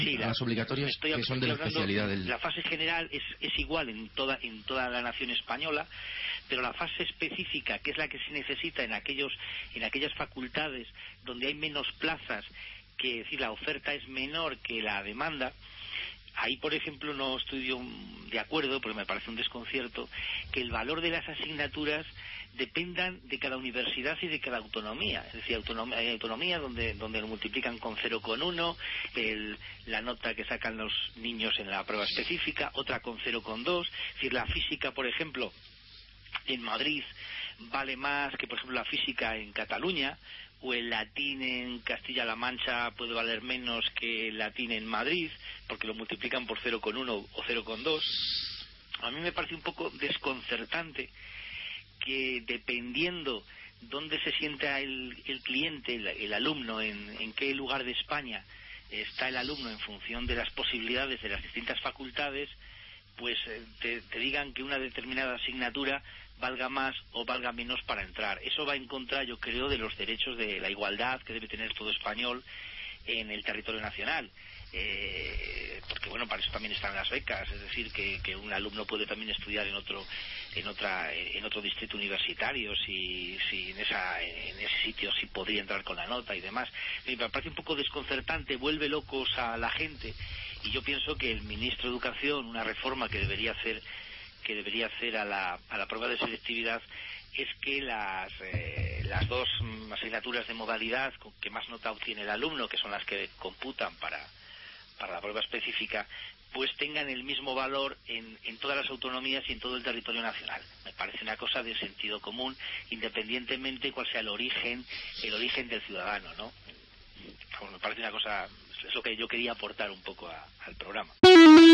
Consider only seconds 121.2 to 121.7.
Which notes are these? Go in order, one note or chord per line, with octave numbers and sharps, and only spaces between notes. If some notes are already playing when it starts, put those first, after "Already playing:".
F#4
E4
D#4
E4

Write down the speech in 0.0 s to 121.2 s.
Sí, las obligatorias que son de la especialidad del... La fase general es, es igual en toda, en toda la nación española, pero la fase específica, que es la que se necesita en, aquellos, en aquellas facultades donde hay menos plazas, que decir, la oferta es menor que la demanda, ahí, por ejemplo, no estoy de acuerdo, porque me parece un desconcierto, que el valor de las asignaturas dependan de cada universidad y de cada autonomía. Es decir, autonomía, hay autonomía donde, donde lo multiplican con 0,1, la nota que sacan los niños en la prueba específica, otra con 0,2. Es decir, la física, por ejemplo, en Madrid vale más que, por ejemplo, la física en Cataluña, o el latín en Castilla-La Mancha puede valer menos que el latín en Madrid, porque lo multiplican por 0,1 o 0,2. A mí me parece un poco desconcertante que dependiendo dónde se sienta el, cliente, el, alumno, en, qué lugar de España está el alumno en función de las posibilidades de las distintas facultades, pues eh, te, digan que una determinada asignatura valga más o valga menos para entrar. Eso va en contra, yo creo, de los derechos de la igualdad que debe tener todo español en el territorio nacional. Eh, porque bueno para eso también están las becas es decir que, un alumno puede también estudiar en otro en otra en otro distrito universitario si, si en esa en ese sitio si podría entrar con la nota y demás. Me parece un poco desconcertante vuelve locos a la gente y yo pienso que el ministro de educación una reforma que debería hacer que debería hacer a la, a la prueba de selectividad es que las, eh, las dos asignaturas de modalidad que más nota obtiene el alumno, que son las que computan para, para la prueba específica, pues tengan el mismo valor en, en, todas las autonomías y en todo el territorio nacional. Me parece una cosa de sentido común, independientemente cuál sea el origen, el origen del ciudadano, ¿no? me parece una cosa, es lo que yo quería aportar un poco al programa.